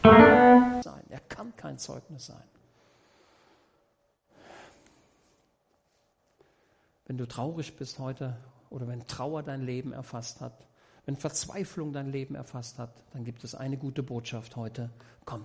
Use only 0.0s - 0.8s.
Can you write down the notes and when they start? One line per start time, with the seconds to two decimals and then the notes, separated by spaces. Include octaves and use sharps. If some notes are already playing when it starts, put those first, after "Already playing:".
0.05 A3
0.12 A#3
0.20 D4
0.27 B3